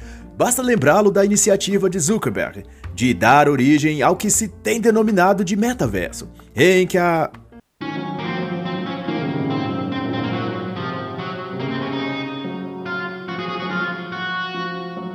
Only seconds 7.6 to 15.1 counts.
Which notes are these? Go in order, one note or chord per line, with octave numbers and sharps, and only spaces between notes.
D#3 C#4
F#3
A#3
F3 C4
F#3
F3
F#3 C4
F3
C#4
D#3 A#3
C#3
C3
A#2
G#2 C4
F#2
G#2 C4
A#2
C4
G#2
A#3
F#3
C3 F3
F#3
C3
C#3 A#3
C4
C#4
D#4
F#3
F4
F3 F#4
G#4
G#4
F#3 F#4
F3 F4
F#4
F3
F#3